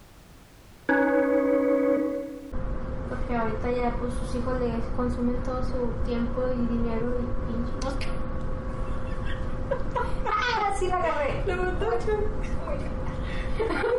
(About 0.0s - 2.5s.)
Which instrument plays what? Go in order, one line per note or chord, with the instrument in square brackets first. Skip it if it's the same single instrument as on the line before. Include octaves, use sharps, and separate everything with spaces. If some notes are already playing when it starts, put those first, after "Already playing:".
[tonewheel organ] C#4 D#4 B4 C#5